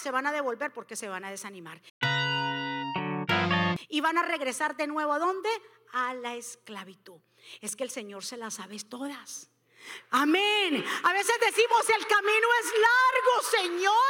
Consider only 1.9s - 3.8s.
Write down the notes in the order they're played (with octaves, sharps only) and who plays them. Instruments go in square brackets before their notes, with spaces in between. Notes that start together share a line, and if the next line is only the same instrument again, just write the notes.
[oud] C#3 [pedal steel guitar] B4 [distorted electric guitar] A#5
[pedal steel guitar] D3 F#3
[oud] G2 [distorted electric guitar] F3 [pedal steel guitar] B3 E4 A#4
[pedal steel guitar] C#5 D#5 A5